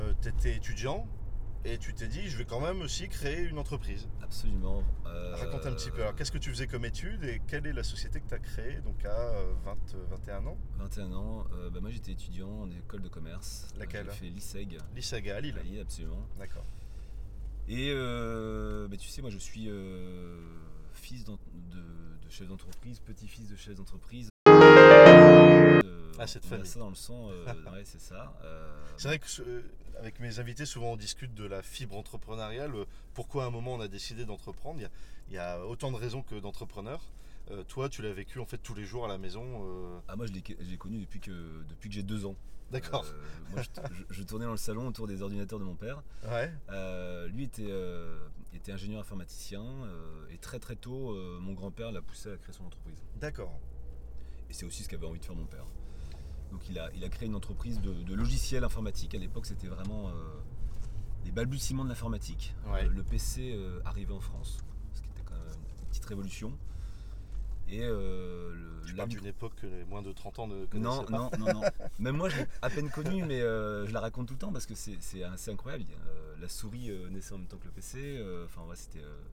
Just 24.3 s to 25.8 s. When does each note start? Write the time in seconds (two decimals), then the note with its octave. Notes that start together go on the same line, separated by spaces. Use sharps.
24.46 F2 D#3 G#4
24.61 A#4
24.77 C5
24.91 D5
25.05 F2 D3 F3 D#5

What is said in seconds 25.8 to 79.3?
euh, Ah, cette on a ça dans le sang, euh, ouais, c'est ça. euh, C'est vrai que avec mes invités, souvent on discute de la fibre entrepreneuriale. Pourquoi à un moment on a décidé d'entreprendre il y, a, il y a autant de raisons que d'entrepreneurs. Euh, toi, tu l'as vécu en fait tous les jours à la maison. euh, Ah, moi je l'ai connu depuis que, depuis que j'ai deux ans. D'accord. Euh, moi je, tournais dans le salon autour des ordinateurs de mon père. Ouais. Lui était, était ingénieur informaticien et très très tôt, mon grand-père l'a poussé à créer son entreprise. D'accord. et c'est aussi ce qu'avait envie de faire mon père. Donc il a, il a créé une entreprise de, de logiciels informatiques. À l'époque, c'était vraiment les balbutiements de l'informatique. Ouais. Le PC arrivait en France, ce qui était quand même une petite révolution. Et euh, le, Tu parles d'une époque que les moins de 30 ans ne non, connaissaient pas. non, non, non. Même moi, je l'ai à peine connue, mais euh, je la raconte tout le temps parce que c'est assez incroyable. Euh, la souris euh, naissait en même temps que le PC. Enfin, ouais, c'était